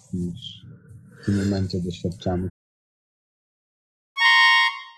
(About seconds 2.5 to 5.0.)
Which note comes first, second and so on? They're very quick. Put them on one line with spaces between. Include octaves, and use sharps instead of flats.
C#6 A#5 C6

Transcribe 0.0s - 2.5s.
Niż w tym momencie doświadczamy.